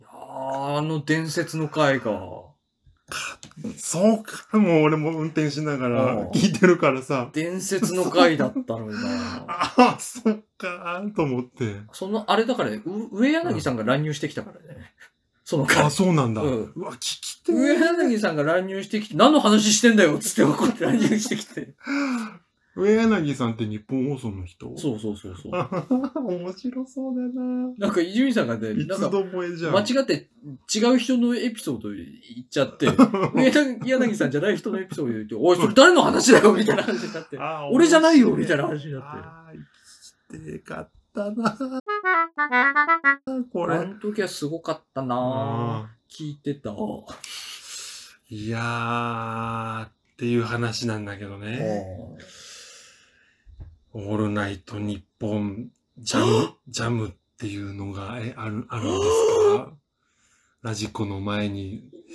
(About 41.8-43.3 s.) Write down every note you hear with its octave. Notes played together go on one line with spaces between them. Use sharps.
G#4
F#4
E4
D4
B3
C#4
D4
E4
C#4